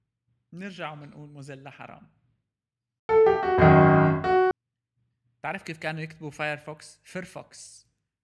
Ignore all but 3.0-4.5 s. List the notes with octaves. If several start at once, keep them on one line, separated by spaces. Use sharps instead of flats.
A4
G4
F#4
G#1 F#2 D#3 F#4
F#4